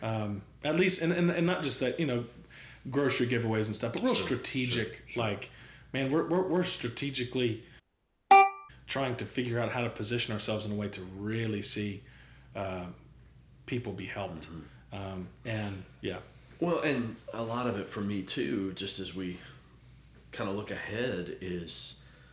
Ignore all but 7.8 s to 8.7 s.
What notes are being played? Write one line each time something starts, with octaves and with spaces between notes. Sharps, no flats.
G4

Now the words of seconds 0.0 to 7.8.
Um, at least, and, and, and not just that, you know, grocery giveaways and stuff, but real sure, strategic. Sure, sure. Like, man, we're, we're, we're strategically